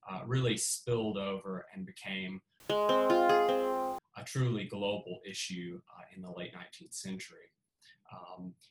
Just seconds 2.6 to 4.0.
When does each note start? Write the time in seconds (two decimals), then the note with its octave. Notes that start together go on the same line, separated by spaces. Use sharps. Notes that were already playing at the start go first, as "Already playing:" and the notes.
2.69 G#3
2.89 C4
3.10 F4
3.29 G#4
3.49 C4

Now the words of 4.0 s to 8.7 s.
a truly global issue uh, in the late 19th century. Um,